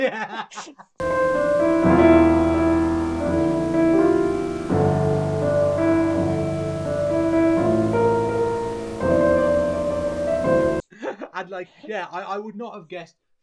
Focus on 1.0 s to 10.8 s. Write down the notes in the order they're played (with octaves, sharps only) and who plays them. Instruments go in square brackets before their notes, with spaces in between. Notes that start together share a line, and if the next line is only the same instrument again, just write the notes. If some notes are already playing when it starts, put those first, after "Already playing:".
Already playing: [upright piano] F1 F2 E3 C5
C5
D4
E4
E1 E2 C3 E3 E4
F4
E4
E4
D4
F1 E2 D3 E4
E4
E4
G4
F4
G1 F2 D3
D4
E4
G1 F2 D3
D4
E4
E4
A1 A2 E3 F4
A#4
A#4
F1 E2 C3 E3 C5
D5
C5
D5
D5
D5
D5
E5
D2 C3 E3 C5